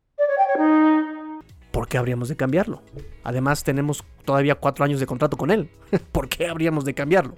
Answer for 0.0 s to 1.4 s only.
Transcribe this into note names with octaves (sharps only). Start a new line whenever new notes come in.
D5
C#5
G5
C#5
D#4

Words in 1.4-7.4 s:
¿Por qué habríamos de cambiarlo? Además tenemos todavía cuatro años de contrato con él. ¿Por qué habríamos de cambiarlo?